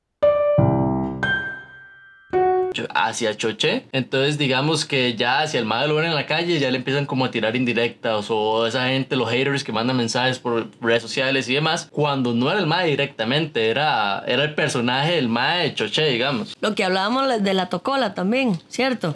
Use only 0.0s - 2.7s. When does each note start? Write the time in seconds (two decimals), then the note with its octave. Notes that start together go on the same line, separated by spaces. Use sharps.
0.23 D5
0.58 C2
1.23 G6
2.33 F#4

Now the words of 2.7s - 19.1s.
hacia Choche. Entonces, digamos que ya hacia el ma lo ven en la calle, ya le empiezan como a tirar indirectas o esa gente, los haters que mandan mensajes por redes sociales y demás, cuando no era el ma directamente, era, era el personaje del ma de Choche, digamos. Lo que hablábamos de la tocola también, ¿cierto?